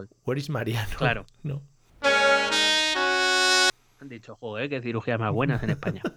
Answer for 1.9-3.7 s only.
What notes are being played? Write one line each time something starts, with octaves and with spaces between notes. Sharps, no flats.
A#2 G#3 C#4
D#4
C#4 F#4